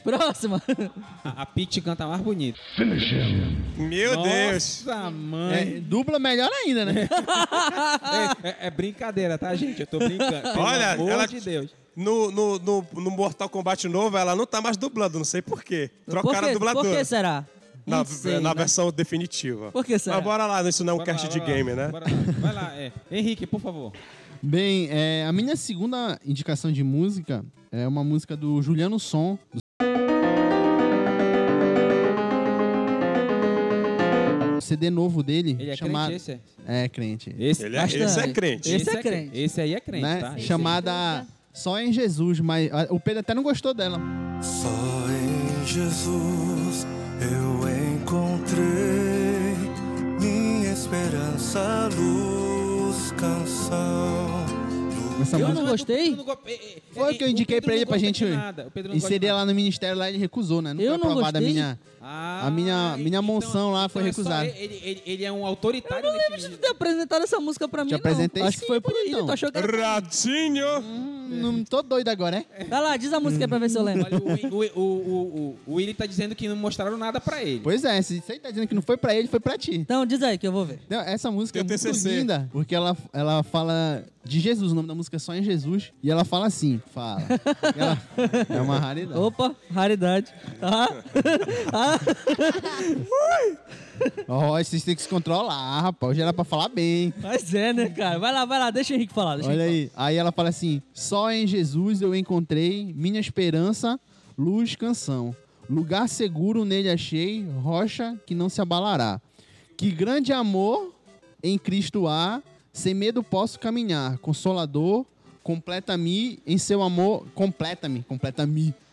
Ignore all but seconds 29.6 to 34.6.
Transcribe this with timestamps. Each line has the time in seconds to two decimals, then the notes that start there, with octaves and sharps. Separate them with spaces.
29.80 B3
29.95 B3
30.08 D#4
30.23 F3
30.37 D#4
30.51 G4
30.64 D#4
30.79 B3
30.92 G3
31.06 G3
31.19 G3
31.33 B3
31.48 D3
31.61 G3
31.76 B3
31.90 G3
32.04 G#3
32.17 G#3
32.31 C4
32.46 G#3
32.59 G#3
32.74 C4
32.87 C4
33.01 F3
33.15 B3
33.29 G#3
33.42 G#3
33.56 G#3
33.70 G#3
33.84 G#3
33.99 F3
34.12 B3
34.27 D3
34.41 D3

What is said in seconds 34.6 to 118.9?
CD novo dele. Ele é chamado... crente, esse é? É, crente. Esse, Ele é, Bastante. esse é crente. Esse é crente. Esse aí é crente, né? tá? Chamada Só em Jesus, mas ah, o Pedro até não gostou dela. Só em Jesus eu encontrei minha esperança, luz, canção. Essa Eu música não gostei. foi o que eu indiquei pra ele pra gente inserir lá no ministério, lá ele recusou, né? Não Eu foi não aprovada a gostei. minha, Ah, a minha, minha monção lá foi então é só recusada. Ele, ele, ele é um autoritário Eu não lembro de ter apresentado essa música pra mim, Te apresentei não. Acho que foi sim, por aí. então. Tu achou que era... Ratinho! Não tô doido agora, é? Vai lá, diz a música aí pra ver se eu lembro. Olha, o, o, o, o, Willy tá dizendo que não mostraram nada pra ele. Pois é, se você tá dizendo que não foi pra ele, foi pra ti. Então, diz aí que eu vou ver. Não, essa música Tem é muito TCC. linda, porque ela, ela fala de Jesus, o nome da música é só em Jesus, e ela fala assim, fala. Ela- é uma raridade. Opa, raridade. Ah, ah, Ó, vocês têm que se controlar, rapaz, hoje era pra falar bem. mas é, né, cara? Vai lá, vai lá, deixa o Henrique falar. Deixa o Olha Henrique aí, aí ela fala assim, só em Jesus eu encontrei minha esperança, luz, canção. Lugar seguro nele achei, rocha que não se abalará. Que grande amor em Cristo há, sem medo posso caminhar. Consolador, completa-me em seu amor, completa-me, completa-me,